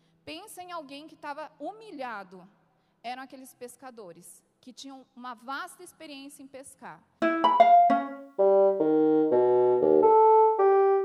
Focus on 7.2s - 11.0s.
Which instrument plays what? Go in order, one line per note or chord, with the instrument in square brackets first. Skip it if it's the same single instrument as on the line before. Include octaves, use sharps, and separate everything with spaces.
[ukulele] E4
B5
F5
C#4
[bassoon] G3
D#3
B2
D#2
A4
G4